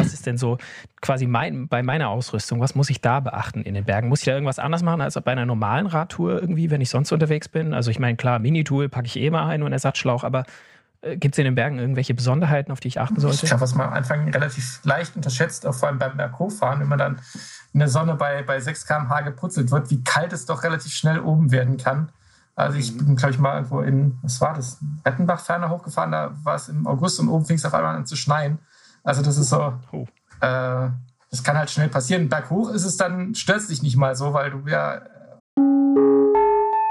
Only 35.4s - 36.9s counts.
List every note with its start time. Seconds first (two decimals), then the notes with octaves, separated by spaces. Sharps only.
35.57 C#4
35.96 G#4
36.35 A5
36.73 A5